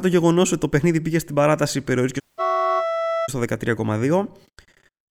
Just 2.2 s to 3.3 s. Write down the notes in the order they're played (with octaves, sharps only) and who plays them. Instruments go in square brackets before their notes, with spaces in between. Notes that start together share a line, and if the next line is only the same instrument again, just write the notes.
[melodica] F#4 E5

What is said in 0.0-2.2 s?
το γεγονός ότι το παιχνίδι πήγε στην παράταση, περιορίστηκε